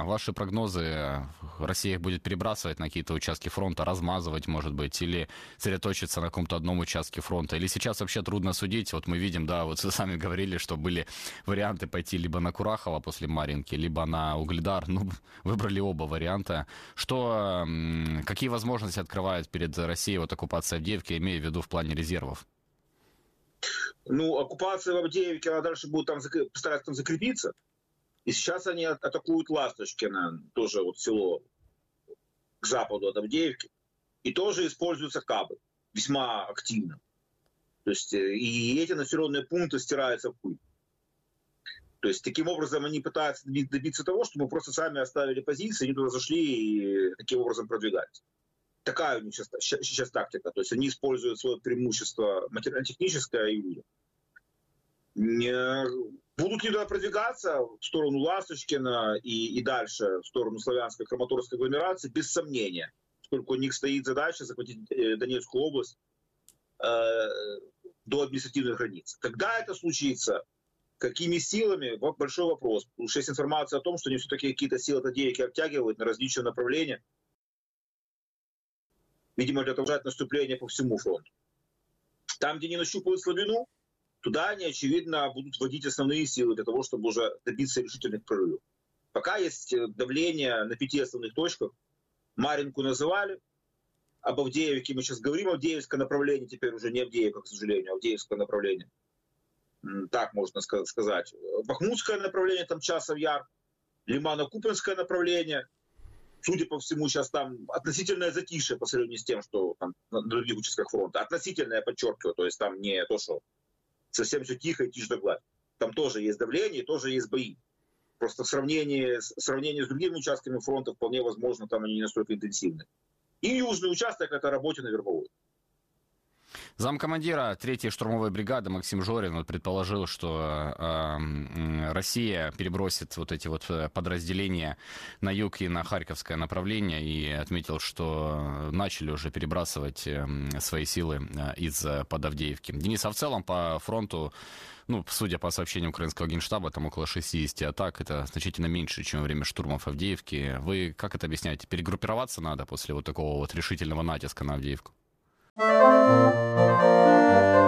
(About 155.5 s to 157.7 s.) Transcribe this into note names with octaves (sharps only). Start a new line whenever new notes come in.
A3 E5
D5
C4 C5
D5
A#2
A#2
F3 D5
C5
A#3 D5
D4
G2
C5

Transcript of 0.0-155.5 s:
Ваши прогнозы, Россия их будет перебрасывать на какие-то участки фронта, размазывать, может быть, или сосредоточиться на каком-то одном участке фронта, или сейчас вообще трудно судить, вот мы видим, да, вот вы сами говорили, что были варианты пойти либо на Курахово после Марии, Маринке, либо на Угледар. Ну, выбрали оба варианта. Что, какие возможности открывает перед Россией вот оккупация Авдеевки, имея в виду в плане резервов? Ну, оккупация в Авдеевке, она дальше будет там постараться там закрепиться. И сейчас они атакуют Ласточкино, тоже вот село к западу от Авдеевки. И тоже используются кабы весьма активно. То есть э, и эти населенные пункты стираются в пыль. То есть таким образом они пытаются добиться того, чтобы просто сами оставили позиции, они туда зашли и таким образом продвигались. Такая у них сейчас, сейчас тактика. То есть они используют свое преимущество материально-техническое и. Не, будут ли туда продвигаться в сторону Ласточкина и, и дальше в сторону славянской краматорской агломерации, без сомнения, поскольку у них стоит задача захватить э, Донецкую область э, до административных границ. Когда это случится, какими силами, большой вопрос. Потому есть информация о том, что они все-таки какие-то силы Тадеевки обтягивают на различные направления, видимо, для того, чтобы наступление по всему фронту. Там, где не нащупывают слабину, туда они, очевидно, будут вводить основные силы для того, чтобы уже добиться решительных прорывов. Пока есть э, давление на пяти основных точках. Маринку называли, об Авдеевке мы сейчас говорим, Авдеевское направление, теперь уже не Авдеевка, к сожалению, а Авдеевское направление. Так можно сказать. Бахмутское направление, там Часов Яр, Лимано-Купинское направление. Судя по всему, сейчас там относительное затишье по сравнению с тем, что там на других участках фронта. Относительное, подчеркиваю, то есть там не то, что совсем все тихо и тишь да гладь. Там тоже есть давление, тоже есть бои. Просто в сравнении, в сравнении с другими участками фронта вполне возможно, там они не настолько интенсивны. И южный участок– это работа на верховой. Замкомандира 3-й штурмовой бригады Максим Жорин вот предположил, что э, Россия перебросит вот эти вот э, подразделения на юг и на Харьковское направление и отметил, что начали уже перебрасывать э, свои силы э, из под Авдеевки. Денис, а в целом по фронту ну, судя по сообщениям украинского генштаба, там около 60 атак, это значительно меньше, чем во время штурмов Авдеевки. Вы как это объясняете? Перегруппироваться надо после вот такого вот решительного натиска на Авдеевку?